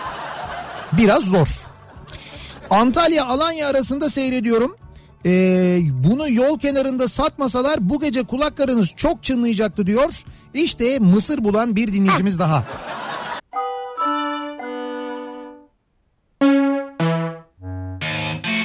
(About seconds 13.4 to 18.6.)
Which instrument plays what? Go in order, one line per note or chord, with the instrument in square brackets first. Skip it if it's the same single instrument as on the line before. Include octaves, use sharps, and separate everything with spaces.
[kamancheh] B4 [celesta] F#5 G5 D#6
[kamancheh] D4 D5 [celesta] B5 E6
[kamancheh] B3 D4 [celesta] F#5 F#6
[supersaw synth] C#4
E3
[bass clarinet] F#2
[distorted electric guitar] D#2 [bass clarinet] G#2
[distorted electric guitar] F3 F#4 [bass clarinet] A3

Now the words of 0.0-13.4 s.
biraz zor. Antalya Alanya arasında seyrediyorum. Ee, bunu yol kenarında satmasalar bu gece kulaklarınız çok çınlayacaktı diyor. İşte mısır bulan bir dinleyicimiz daha.